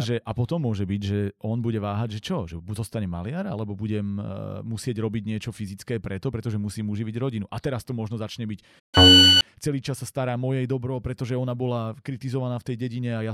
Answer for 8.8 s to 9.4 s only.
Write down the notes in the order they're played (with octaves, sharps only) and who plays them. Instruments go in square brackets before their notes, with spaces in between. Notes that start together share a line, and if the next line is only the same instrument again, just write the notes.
[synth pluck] F#2 [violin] F#6